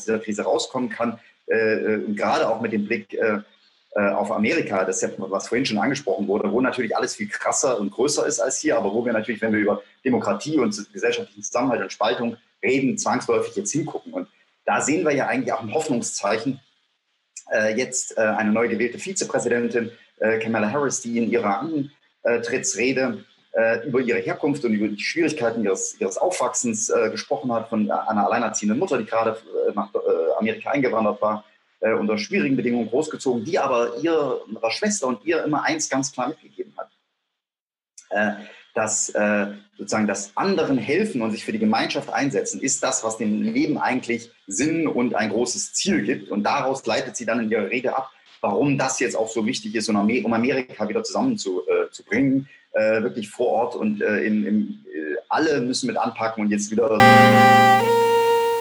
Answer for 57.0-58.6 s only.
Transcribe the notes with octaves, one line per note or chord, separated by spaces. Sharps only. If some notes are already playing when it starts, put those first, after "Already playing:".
Already playing: A#2 G#3 C4 G4
G4
A#4